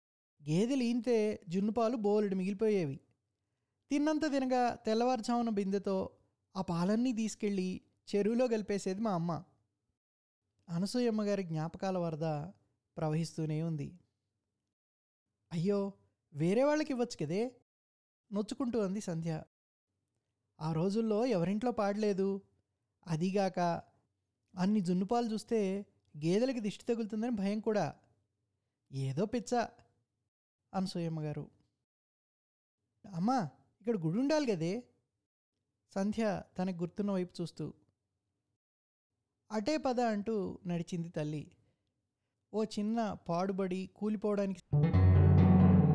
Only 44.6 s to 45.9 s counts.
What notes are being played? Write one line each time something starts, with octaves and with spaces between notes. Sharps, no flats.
D3
E3
F#2 F#3
D3
F#2 E3
D3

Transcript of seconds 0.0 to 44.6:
గేదెలు ఈంతే జున్నుపాలు బోలెడు మిగిలిపోయేవి. తిన్నంత తినగా తెల్లవారుజామున బిందెతో ఆ పాలన్నీ తీసుకెళ్ళి చెరువులో కలిపేసేది మా అమ్మ. అనసూయమ్మ గారి జ్ఞాపకాల వరద ప్రవహిస్తూనే ఉంది. అయ్యో వేరే వాళ్ళకి ఇవ్వచ్చు కదే? నొచ్చుకుంటూ అంది సంధ్య. ఆ రోజుల్లో ఎవరింట్లో పాడలేదు? అదిగాక అన్ని జున్నుపాలు చూస్తే గేదెలకి దిష్టి తగులుతుందని భయం కూడా. ఏదో పిచ్చ అనసూయమ్మ గారు. అమ్మా ఇక్కడ గుడి ఉండాలి కదే సంధ్య తనకు గుర్తున్న వైపు చూస్తూ. అటే పద అంటూ నడిచింది తల్లి. ఓ చిన్న పాడుబడి కూలిపోవడానికి